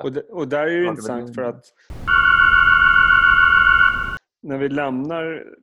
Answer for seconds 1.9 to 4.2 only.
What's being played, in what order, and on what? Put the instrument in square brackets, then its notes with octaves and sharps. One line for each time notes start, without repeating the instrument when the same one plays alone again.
[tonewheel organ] C#6 F6 F#6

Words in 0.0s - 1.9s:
Och, det, och där är det Ja, intressant för att